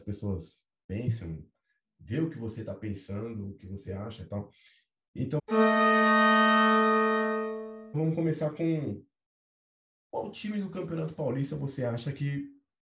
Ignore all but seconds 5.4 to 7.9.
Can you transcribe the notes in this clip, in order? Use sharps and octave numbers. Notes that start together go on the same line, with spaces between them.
A3 D#5